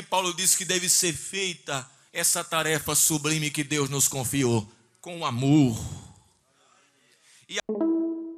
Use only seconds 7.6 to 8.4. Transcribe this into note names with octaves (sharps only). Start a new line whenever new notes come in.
A3
G#3
E4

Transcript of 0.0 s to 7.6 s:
Paulo diz que deve ser feita essa tarefa sublime que Deus nos confiou com amor. E